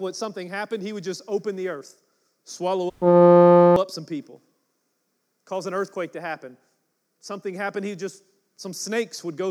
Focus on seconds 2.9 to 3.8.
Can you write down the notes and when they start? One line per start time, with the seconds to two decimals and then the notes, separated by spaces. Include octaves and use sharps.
3.03 F3